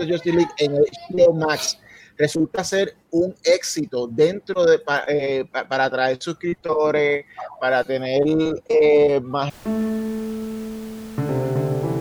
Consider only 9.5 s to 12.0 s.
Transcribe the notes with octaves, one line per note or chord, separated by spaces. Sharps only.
A3
D3
C3
D3
E3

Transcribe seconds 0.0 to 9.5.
de Justice League en HBO Max resulta ser un éxito dentro de para atraer suscriptores, para tener más